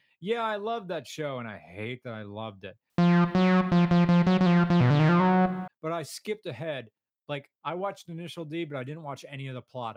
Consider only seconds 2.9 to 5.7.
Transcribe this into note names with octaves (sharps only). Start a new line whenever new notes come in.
F3
F#3
F3
F3
F3
F#3
F#3
F3
F3
B2
D3
D#3
F3
F#3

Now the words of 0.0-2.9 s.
Yeah, I love that show and I hate that I loved it.